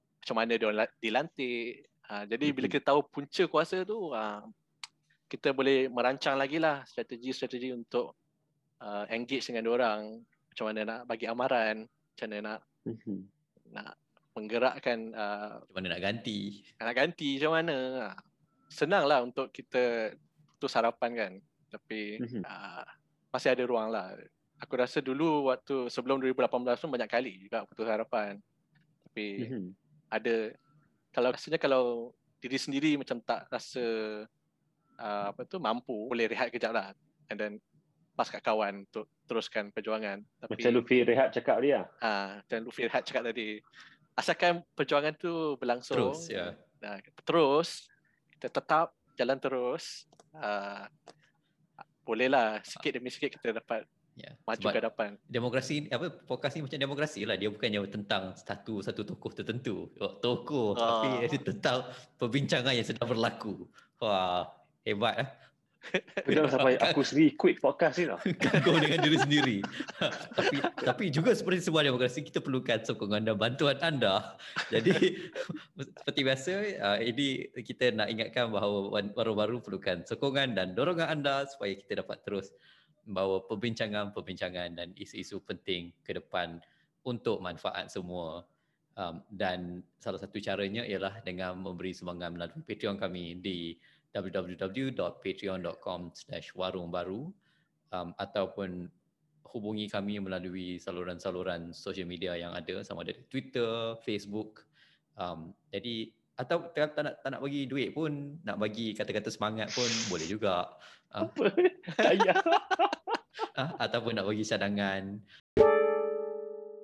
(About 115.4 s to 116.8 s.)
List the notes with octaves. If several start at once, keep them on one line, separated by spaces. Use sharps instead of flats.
G#4 A4 D5